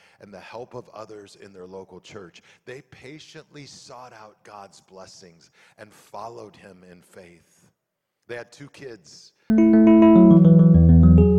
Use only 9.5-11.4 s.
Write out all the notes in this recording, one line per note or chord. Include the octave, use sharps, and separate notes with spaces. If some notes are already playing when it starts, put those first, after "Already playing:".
Already playing: A3
E4
A3
E4
E4
F#3
E3
E3
E3
E2
E2
F#3
G#4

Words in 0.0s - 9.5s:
and the help of others in their local church. They patiently sought out God's blessings and followed Him in faith. They had two kids